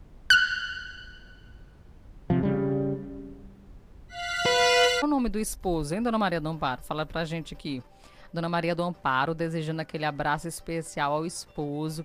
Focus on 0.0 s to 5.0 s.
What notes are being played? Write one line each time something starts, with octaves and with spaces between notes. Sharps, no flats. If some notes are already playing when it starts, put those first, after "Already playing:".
F6 F#6
C3 F3
C#3 G3
F5 F#6 B6
B4